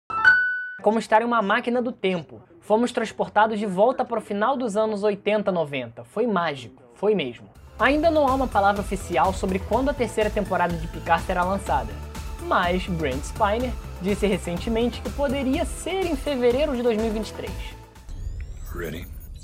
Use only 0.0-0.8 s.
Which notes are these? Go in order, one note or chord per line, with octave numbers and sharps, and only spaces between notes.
E6
A5
F#6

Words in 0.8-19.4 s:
como estar em uma máquina do tempo. Fomos transportados de volta para o final dos anos 80, 90. Foi mágico, foi mesmo. Ainda não há uma palavra oficial sobre quando a terceira temporada de Picard será lançada, mas Brent Spiner disse recentemente que poderia ser em fevereiro de 2023. Ready